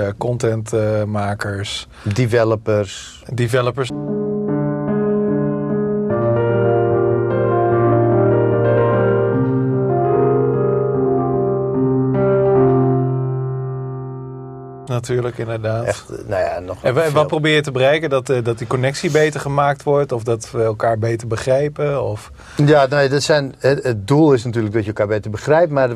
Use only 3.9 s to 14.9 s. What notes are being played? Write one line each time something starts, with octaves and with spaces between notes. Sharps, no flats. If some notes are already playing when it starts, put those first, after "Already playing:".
Already playing: D3 G#3
G#3
D3
G#3
D3
G#3
A#2 D5
A#4
G3
F4
A#2 G4
A#4
G3 C5
F4
A#2 F4
D4
D#4
G3 G4
A#4
A#2 D5
C5
A#4
G3 C5
C3
G3
F4
G4
G#4
C3 A#4
G3 G#4
C3 G4
F4
G4
G3
C3
G3
G4
C3 F4